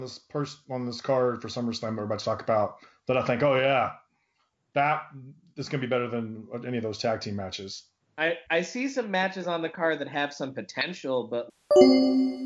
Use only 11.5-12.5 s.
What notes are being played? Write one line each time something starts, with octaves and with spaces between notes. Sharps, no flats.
D5
F#4
C4